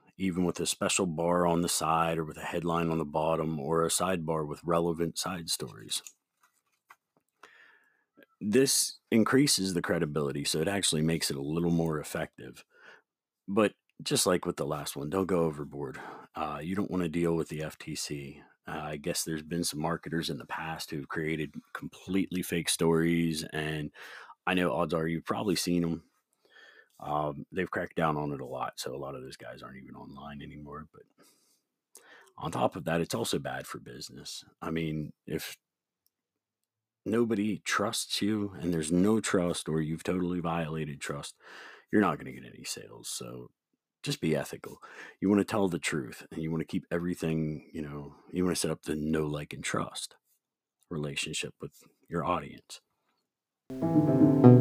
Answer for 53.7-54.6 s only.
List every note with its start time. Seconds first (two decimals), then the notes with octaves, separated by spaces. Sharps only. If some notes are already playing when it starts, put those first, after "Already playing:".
Already playing: C3
53.82 E3
53.94 D3
54.07 C3
54.20 D3
54.44 B2